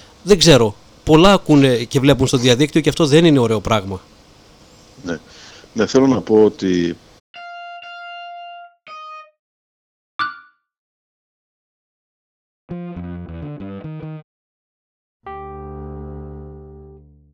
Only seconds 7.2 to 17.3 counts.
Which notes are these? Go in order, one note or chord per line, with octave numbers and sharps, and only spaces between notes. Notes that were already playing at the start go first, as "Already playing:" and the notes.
F5
F5
D#5
D6 F6 F#6
F3
F2
E2
D3
G2
D#3
D#3
D2 G4